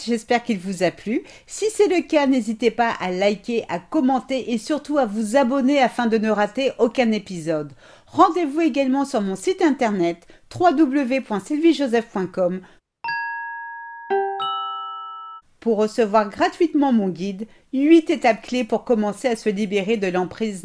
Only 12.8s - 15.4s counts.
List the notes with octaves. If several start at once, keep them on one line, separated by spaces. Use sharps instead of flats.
A#5 G#6
G4
E6 F#7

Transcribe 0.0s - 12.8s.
J'espère qu'il vous a plu. Si c'est le cas, n'hésitez pas à liker, à commenter et surtout à vous abonner afin de ne rater aucun épisode. Rendez-vous également sur mon site internet www.sylviejoseph.com